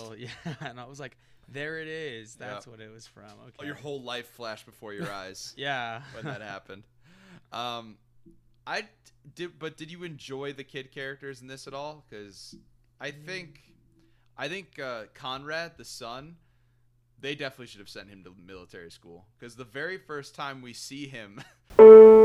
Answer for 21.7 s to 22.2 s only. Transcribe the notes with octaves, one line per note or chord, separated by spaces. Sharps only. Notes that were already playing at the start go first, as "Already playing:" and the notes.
A3